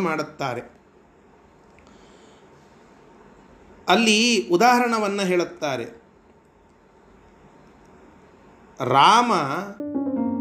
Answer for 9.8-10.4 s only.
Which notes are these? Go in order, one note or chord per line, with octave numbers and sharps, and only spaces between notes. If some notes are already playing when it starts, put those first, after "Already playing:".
Already playing: D4
C#4
C4
A#3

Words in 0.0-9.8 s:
ಮಾಡುತ್ತಾರೆ. ಅಲ್ಲಿ ಉದಾಹರಣವನ್ನು ಹೇಳುತ್ತಾರೆ. ರಾಮ